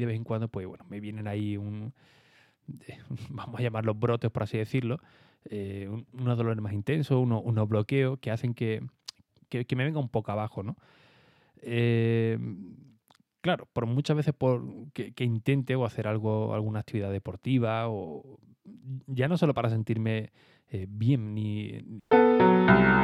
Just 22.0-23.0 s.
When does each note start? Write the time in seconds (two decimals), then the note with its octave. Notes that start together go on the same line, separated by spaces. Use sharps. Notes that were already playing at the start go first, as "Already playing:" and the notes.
22.11 B3 A4
22.40 F#3
22.68 C2